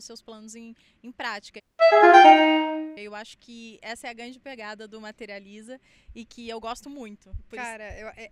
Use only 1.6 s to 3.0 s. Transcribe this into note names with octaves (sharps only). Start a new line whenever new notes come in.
E5
G#4
F4
G5
D#4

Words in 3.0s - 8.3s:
Eu acho que essa é a grande pegada do Materializa e que eu gosto muito. Por isso- Cara, eu,